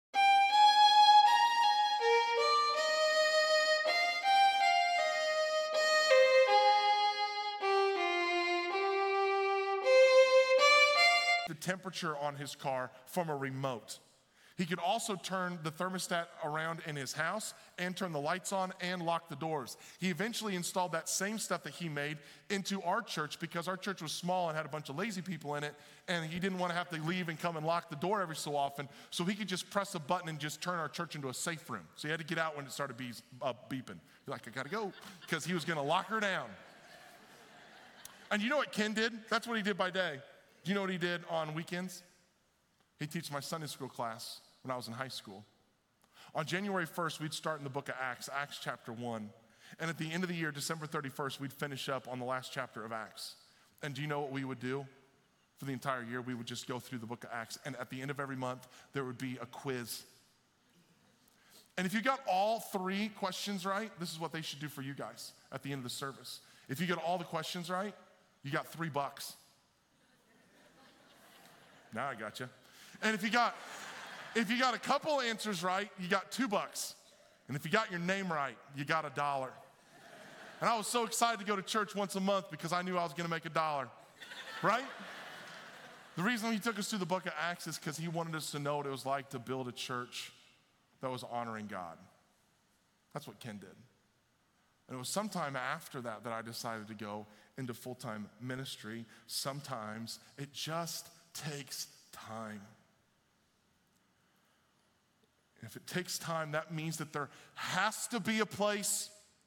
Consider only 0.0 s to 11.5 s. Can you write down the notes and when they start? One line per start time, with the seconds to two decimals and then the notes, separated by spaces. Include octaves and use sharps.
0.14 G5
0.51 G#5
1.26 A#5
1.63 G#5
2.01 A#4
2.38 D5
2.76 D#5
3.87 F5
4.24 G5
4.62 F5
4.99 D#5
5.74 D#5
6.10 C5
6.48 G#4
7.60 G4
7.98 F4
8.72 G4
9.84 C5
10.59 D5
10.97 F5